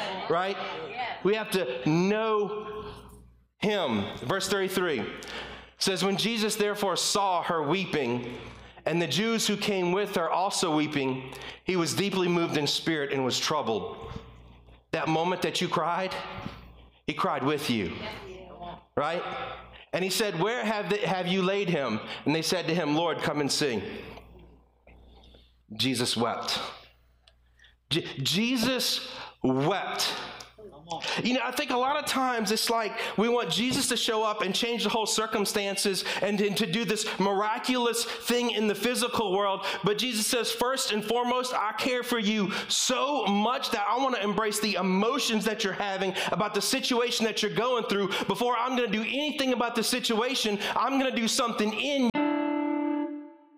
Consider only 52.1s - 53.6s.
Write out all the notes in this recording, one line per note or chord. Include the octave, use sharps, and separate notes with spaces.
D4 E4